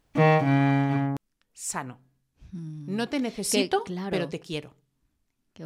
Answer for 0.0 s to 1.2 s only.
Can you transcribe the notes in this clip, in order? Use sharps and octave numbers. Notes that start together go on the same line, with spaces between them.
D#3
C#3